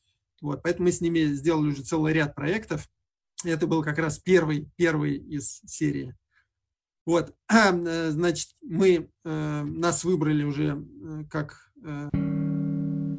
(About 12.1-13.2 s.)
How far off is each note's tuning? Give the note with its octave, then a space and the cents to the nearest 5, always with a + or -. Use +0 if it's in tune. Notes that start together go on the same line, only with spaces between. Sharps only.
D#3 +0 G3 -35 C#4 +0